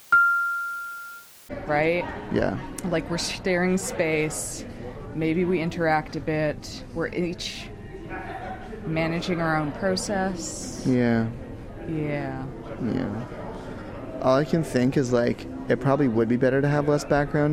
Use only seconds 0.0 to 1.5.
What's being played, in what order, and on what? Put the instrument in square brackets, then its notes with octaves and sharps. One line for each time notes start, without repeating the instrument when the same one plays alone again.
[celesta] F6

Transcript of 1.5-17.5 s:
right? Yeah. Like we're sharing space, maybe we interact a bit. We're each managing our own process. Yeah. Yeah. Yeah. All I can think is like it probably would be better to have less background